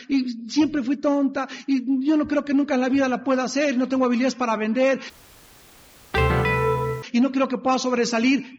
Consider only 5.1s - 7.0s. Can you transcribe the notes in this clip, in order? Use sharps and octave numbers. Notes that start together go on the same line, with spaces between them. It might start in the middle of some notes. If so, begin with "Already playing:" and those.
D2 C3 G4 A4 C5
F3 G3 B3
B4